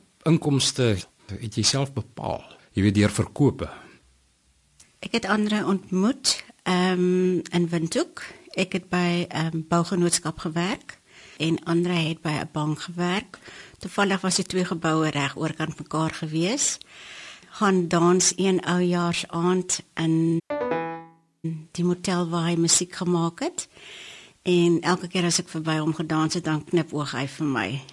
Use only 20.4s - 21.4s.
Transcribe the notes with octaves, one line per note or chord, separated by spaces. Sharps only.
D4
B3
E3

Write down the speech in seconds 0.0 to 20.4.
inkomste het jouself bepaal. Jy weet deur verkope. Ek het ander ontmoet ehm um, in Windhoek. Ek het by 'n um, ehm, bougenootskap gewerk en ander het by 'n bank gewerk. Toevallig was die twee geboue reg oorkant mekaar gewees gaan dans een oujaarsaand in